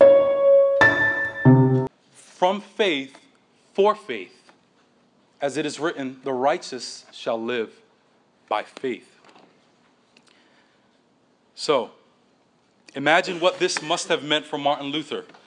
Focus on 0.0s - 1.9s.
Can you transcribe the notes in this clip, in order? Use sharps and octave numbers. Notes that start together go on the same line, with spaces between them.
C#5
A6
C3